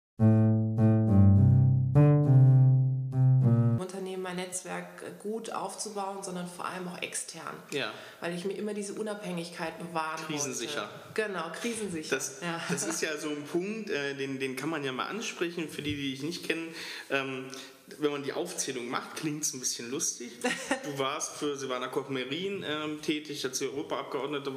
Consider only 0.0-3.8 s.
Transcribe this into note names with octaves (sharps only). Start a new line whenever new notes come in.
A2
A2
G2
C3
D3
C3
C3
A#2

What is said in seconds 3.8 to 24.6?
Unternehmen mein Netzwerk gut aufzubauen, sondern vor allem auch extern. Ja. Weil ich mir immer diese Unabhängigkeit bewahren Krisensicher. Wollte. Genau, krisensicher. Das, ja. das ist ja so ein Punkt, äh, den, den kann man ja mal ansprechen, für die, die ich nicht kennen. Wenn man die Aufzählung macht, klingt es ein bisschen lustig. Du warst für Silvana Koch-Merin ähm, tätig, als sie Europaabgeordnete